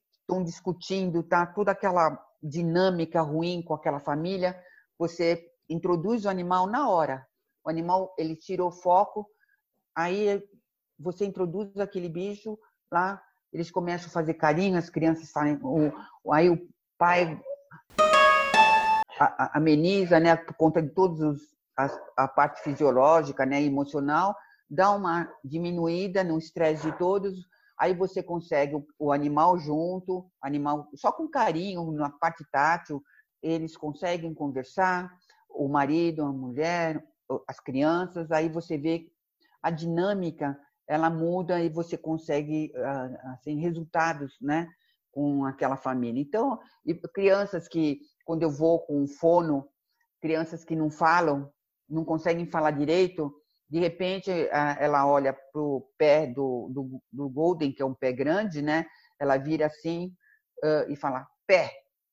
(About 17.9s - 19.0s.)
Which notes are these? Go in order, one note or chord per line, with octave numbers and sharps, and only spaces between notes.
D#5
C#5
A5